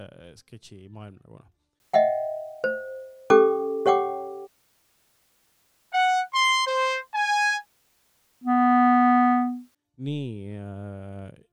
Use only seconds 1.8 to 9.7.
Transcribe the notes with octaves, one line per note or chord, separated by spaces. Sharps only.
D#5 E5 F#5 G5
C5
C#4 G4 A4 G5 D6
G4 C#5 F#5 G5 D6
F#5
C6
C5
G#5
B3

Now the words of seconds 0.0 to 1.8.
sketši maailm nagu noh.